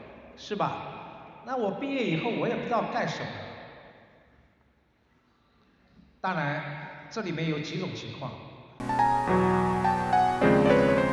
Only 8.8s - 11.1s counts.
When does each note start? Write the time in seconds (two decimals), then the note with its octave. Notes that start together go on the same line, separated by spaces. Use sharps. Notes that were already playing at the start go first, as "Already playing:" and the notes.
Already playing: B2 G#3 C#4
8.89 A5
8.99 G#5 A#5
9.27 E2 B2 F#3
9.84 G5 A5
10.13 F#5 G#5
10.41 D#2 C#3 F3 G#3 C4 C5 D5
10.66 D5
10.70 B4 C#5
10.89 C#5
10.98 C5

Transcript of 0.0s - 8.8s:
是吧？那我毕业以后我也不知道干什么。当然这里面有几种情况，